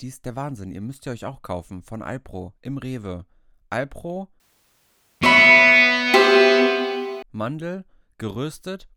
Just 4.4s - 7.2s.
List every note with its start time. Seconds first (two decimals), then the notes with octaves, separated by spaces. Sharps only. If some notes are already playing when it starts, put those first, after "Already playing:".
5.23 B3 C#5 E5 B5
6.14 G4 C5 E5